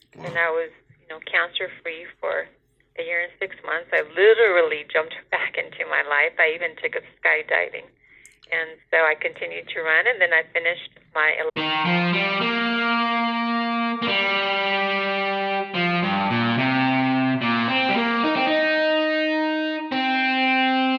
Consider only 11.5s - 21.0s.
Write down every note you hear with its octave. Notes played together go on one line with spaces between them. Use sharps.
D#3
F3
G3
A#3
A#3
G3
F3
G2
A#2
C3
A#2
C4
G3
A#3
D#4
C4
D#4
C4